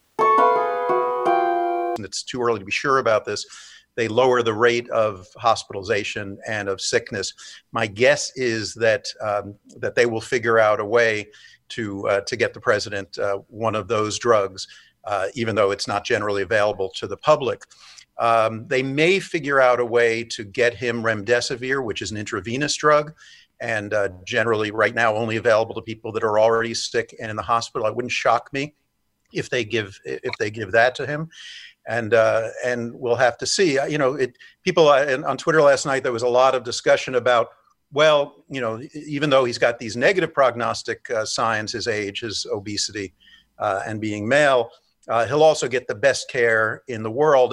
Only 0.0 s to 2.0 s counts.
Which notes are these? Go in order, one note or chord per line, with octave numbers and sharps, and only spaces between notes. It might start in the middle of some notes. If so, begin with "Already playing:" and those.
A4 C#6
B4 F5 C6
G#4
F#4
F4 F5 G5